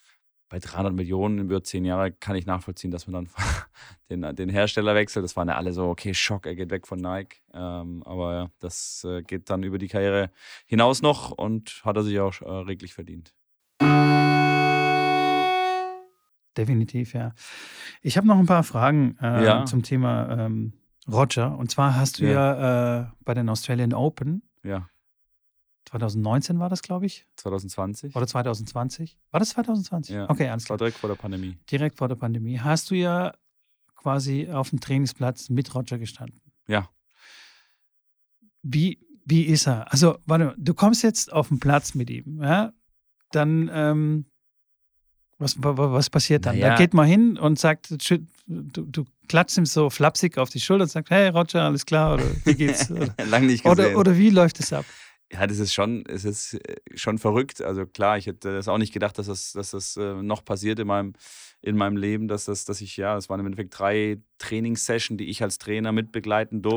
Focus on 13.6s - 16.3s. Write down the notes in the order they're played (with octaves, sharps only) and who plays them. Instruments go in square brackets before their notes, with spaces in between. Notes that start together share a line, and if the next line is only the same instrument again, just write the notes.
[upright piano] D3 A4 D#6 [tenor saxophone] F#4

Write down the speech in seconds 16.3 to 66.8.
Definitiv, ja. Ich habe noch ein paar Fragen äh, Ja. zum Thema ähm, Roger. Und zwar hast du ja, äh, bei den Australian Open, Ja, 2019 war das, glaube ich, 2020. oder 2020? War das 2020? Ja. Okay, alles klar. direkt vor der Pandemie. Direkt vor der Pandemie. Hast du ja quasi auf dem Trainingsplatz mit Roger gestanden. Ja. Wie, wie ist er? Also, warte mal, du kommst jetzt auf den Platz mit ihm, ja? Dann, ähm, was, wa- wa- was passiert dann? Da Naja. geht man hin und sagt, du, du klatschst ihm so flapsig auf die Schulter und sagst, hey Roger, alles klar, oder wie geht's? Oder, Lang nicht gesehen. oder, oder wie läuft es ab? Ja, das ist schon, es ist äh, schon verrückt. Also klar, ich hätte das auch nicht gedacht, dass das, dass das äh, noch passiert in meinem, in meinem Leben, dass das, dass ich, ja, es waren im Endeffekt drei Trainingssessions, die ich als Trainer mitbegleiten durfte.